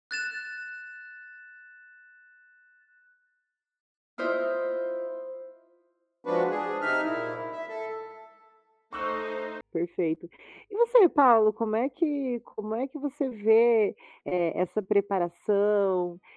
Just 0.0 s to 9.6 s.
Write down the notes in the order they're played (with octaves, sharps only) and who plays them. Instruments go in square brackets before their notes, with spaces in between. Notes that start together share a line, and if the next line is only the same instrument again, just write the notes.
[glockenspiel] F#6 A6 E7
[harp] E4 F4 C5 D#5 E5
[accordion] F3 G#3 C4 D4 F#4 B4
D4 G#4
C3 D#4 E5 F6
A#2 E4
E5
A4
[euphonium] A3 [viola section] D#4 C5 [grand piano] C#6 E6 F#6